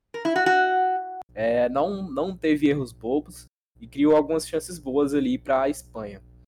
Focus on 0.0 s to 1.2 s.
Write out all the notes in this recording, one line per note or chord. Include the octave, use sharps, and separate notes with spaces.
A#4
E4
F#4
F#4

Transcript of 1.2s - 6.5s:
é, não, não teve erros bobos e criou algumas chances boas ali para a Espanha.